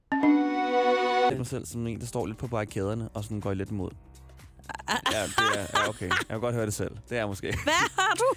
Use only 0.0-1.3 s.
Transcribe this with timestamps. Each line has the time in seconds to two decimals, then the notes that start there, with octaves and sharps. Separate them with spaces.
0.12 C#4
0.23 B3 D4 F#4 B4 F#5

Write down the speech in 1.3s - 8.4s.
set mig selv som en, der står lidt på barrikaderne og sådan går lidt imod. Ja, det er ja, okay. Jeg kan godt høre det selv. Det er jeg måske. Hvad har du?